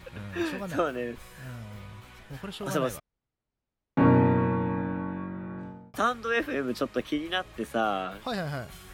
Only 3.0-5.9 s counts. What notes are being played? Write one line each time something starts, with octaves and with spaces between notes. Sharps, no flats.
F#1 B2 C#4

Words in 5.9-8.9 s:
スタンド FM ちょっと気になってさはいはいはい。